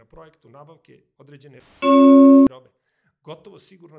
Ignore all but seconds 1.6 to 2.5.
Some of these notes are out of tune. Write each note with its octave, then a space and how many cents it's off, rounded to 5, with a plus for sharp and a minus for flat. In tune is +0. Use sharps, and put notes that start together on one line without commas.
C#4 -35 F4 +35 C#5 +25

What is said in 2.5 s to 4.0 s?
robe, gotovo sigurno